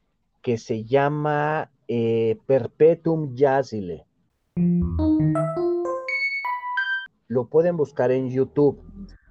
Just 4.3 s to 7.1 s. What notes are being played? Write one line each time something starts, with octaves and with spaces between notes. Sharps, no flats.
F3
E2
D#4
D#3
E5
F4
C5
C#7
B5
G6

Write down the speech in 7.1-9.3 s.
Lo pueden buscar en YouTube.